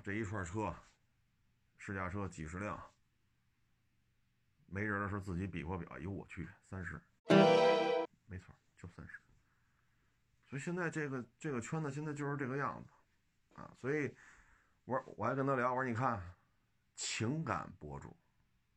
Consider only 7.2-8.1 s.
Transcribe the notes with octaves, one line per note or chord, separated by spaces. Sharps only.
E3 G3 A#3 E4 B4 E5 G5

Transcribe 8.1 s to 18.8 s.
没错，就三十。所以现在这个这个圈子现在就是这个样子，啊，所以，我我还跟他聊，我说你看，情感博主，